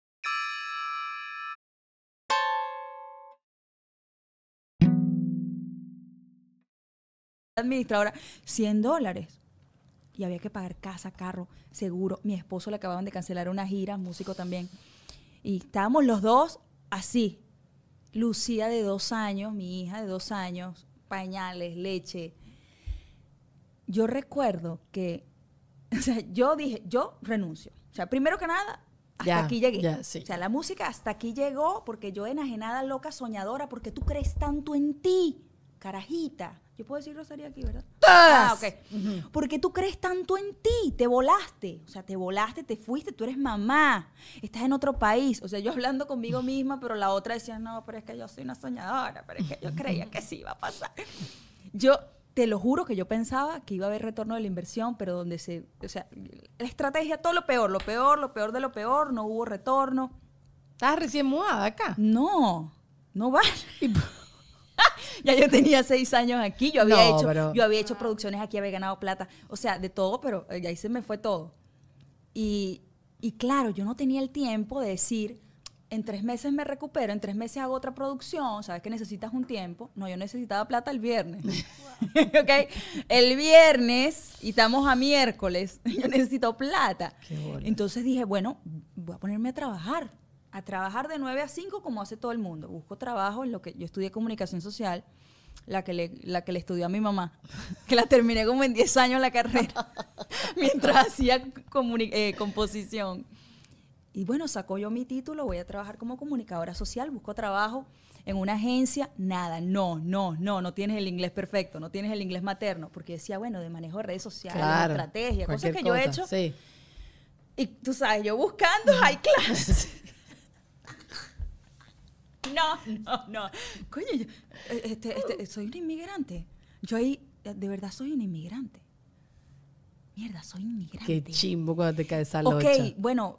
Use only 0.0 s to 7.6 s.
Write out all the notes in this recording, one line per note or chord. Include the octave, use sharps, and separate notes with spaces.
D6 E6 G#6 A6 D7 D#7
C5 C#5 A5
E3 F#3 B3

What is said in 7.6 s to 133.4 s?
administradora. 100 dólares. Y había que pagar casa, carro, seguro. Mi esposo le acababan de cancelar una gira, músico también. Y estábamos los dos así. Lucía de dos años, mi hija de dos años, pañales, leche. Yo recuerdo que, o sea, yo dije, yo renuncio. O sea, primero que nada, hasta Ya, aquí llegué. ya, sí. O sea, la música hasta aquí llegó porque yo enajenada, loca, soñadora, porque tú crees tanto en ti, carajita. Yo puedo decir Rosario aquí, ¿verdad? Ah, Todas. ok. Porque tú crees tanto en ti, te volaste. O sea, te volaste, te fuiste, tú eres mamá, estás en otro país. O sea, yo hablando conmigo misma, pero la otra decía, no, pero es que yo soy una soñadora, pero es que yo creía que sí iba a pasar. Yo te lo juro que yo pensaba que iba a haber retorno de la inversión, pero donde se, o sea, la estrategia, todo lo peor, lo peor, lo peor de lo peor, no hubo retorno. Estabas recién mudada acá. No, no vale. ya yo tenía seis años aquí, yo había, No, hecho, pero- yo había hecho producciones aquí, había ganado plata, o sea, de todo, pero eh, ahí se me fue todo. Y, y claro, yo no tenía el tiempo de decir, en tres meses me recupero, en tres meses hago otra producción, sabes que necesitas un tiempo. No, yo necesitaba plata el viernes. ¿Ok? El viernes, y estamos a miércoles, yo necesito plata. Entonces dije, bueno, voy a ponerme a trabajar, a trabajar de 9 a 5 como hace todo el mundo. Busco trabajo en lo que yo estudié comunicación social, la que le, la que le estudió a mi mamá, que la terminé como en 10 años la carrera, mientras hacía eh, composición. Y bueno, sacó yo mi título, voy a trabajar como comunicadora social, busco trabajo en una agencia, nada, no, no, no, no tienes el inglés perfecto, no tienes el inglés materno, porque decía, bueno, de manejo de redes sociales, Claro. estrategia, cosas que yo he hecho. Sí. Y tú sabes, yo buscando hay clases. No, no, no. Coño, yo, eh, este, este, soy una inmigrante. Yo ahí, eh, de verdad, soy una inmigrante. Mierda, soy inmigrante. Qué chimbo cuando te cae esa Ok, locha. bueno,